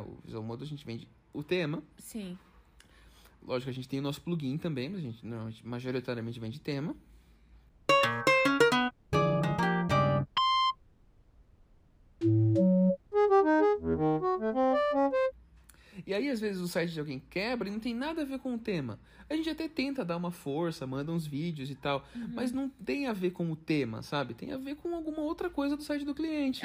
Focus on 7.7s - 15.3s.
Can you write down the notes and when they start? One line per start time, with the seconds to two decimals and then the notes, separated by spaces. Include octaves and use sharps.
7.89 C#5
8.03 A#2
8.27 C5
8.45 C#4
8.60 A#4
8.72 B3
9.13 D3 E3 F3 G#4 D5
9.43 G#3
9.58 F3 A#3 G4
9.89 G2 C#3 G3 G#3 D5
10.38 C6
12.23 A2
12.57 F#3
13.14 G#4
13.30 G4
13.43 D#4
13.61 G#4
13.77 E2
13.95 D#3
14.21 F#4
14.39 A3
14.54 C4
14.73 D5
14.93 C#4
15.13 C5